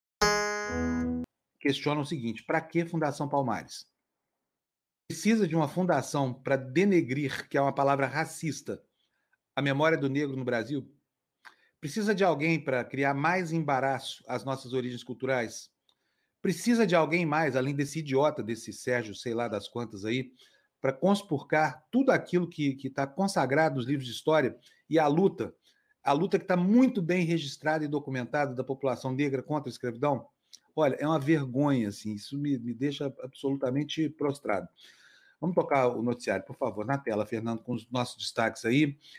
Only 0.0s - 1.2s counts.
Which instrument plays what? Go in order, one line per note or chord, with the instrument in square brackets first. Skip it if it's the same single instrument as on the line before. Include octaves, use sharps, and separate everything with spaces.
[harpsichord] G#3
[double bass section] E2 B3